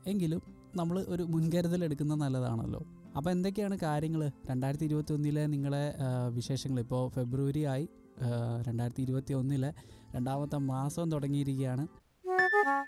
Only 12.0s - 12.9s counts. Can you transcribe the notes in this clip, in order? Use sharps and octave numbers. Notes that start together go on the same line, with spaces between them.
F#4
A6
G#4
C#4